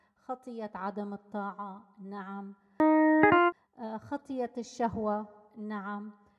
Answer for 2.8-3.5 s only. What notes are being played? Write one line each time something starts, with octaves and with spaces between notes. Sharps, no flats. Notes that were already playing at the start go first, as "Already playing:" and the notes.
Already playing: D#4
G#4
F4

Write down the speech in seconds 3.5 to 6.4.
آه، خطية الشهوة نعم.